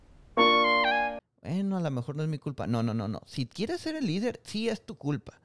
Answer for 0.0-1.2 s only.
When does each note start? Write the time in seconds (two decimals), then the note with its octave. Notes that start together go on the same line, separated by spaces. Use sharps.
0.37 A#3 D4 F4 A#4 D5 C#6
0.64 C6
0.84 G5
0.91 G#5